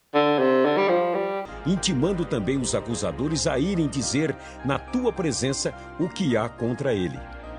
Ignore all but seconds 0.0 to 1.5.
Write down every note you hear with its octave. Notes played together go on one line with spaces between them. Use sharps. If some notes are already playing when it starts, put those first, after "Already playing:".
D3
C3
D3
G3
F3
G3